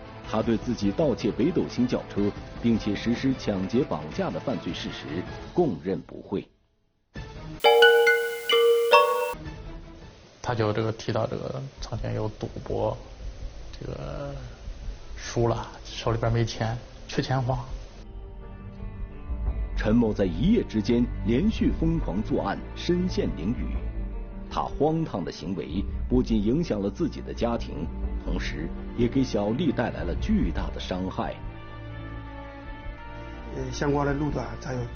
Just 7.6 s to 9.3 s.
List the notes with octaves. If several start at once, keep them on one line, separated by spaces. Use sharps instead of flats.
A#4 D5 F#5 G#5
A#4 F#6 F#7
F#6 C7
A#4 D6 C7 D7 F#7
B4 D5 A#5 C#6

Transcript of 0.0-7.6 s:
他对自己盗窃北斗星轿车，并且实施抢劫绑架的犯罪事实供认不讳。